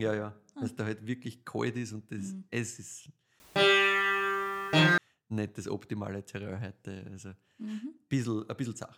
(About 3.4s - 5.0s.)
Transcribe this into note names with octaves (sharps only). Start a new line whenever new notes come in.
G3
D#3
F3